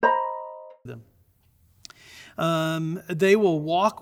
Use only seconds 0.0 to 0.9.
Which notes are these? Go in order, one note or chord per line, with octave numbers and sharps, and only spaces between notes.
C5 D#5 A#5 B5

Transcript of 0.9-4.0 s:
them. Um, they will walk